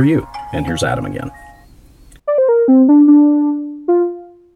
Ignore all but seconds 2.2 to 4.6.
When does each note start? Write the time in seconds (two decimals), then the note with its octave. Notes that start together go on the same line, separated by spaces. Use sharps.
2.27 D5
2.38 C5
2.49 A#4
2.68 C4
2.89 D4
3.08 D4
3.88 F4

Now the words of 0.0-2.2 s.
you. And here's Adam again.